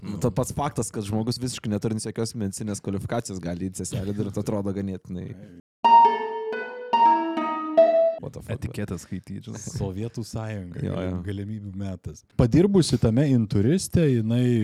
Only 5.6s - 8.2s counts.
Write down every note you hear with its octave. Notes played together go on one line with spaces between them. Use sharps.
A#5
A4
B4
A#5
E4
D#4
E5